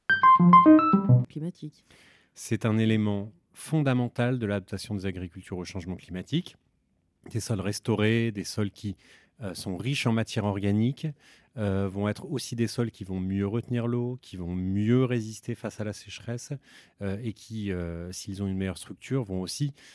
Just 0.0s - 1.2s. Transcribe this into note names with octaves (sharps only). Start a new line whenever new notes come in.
G6
C6
F3
C6
D#4
E6
G3
B2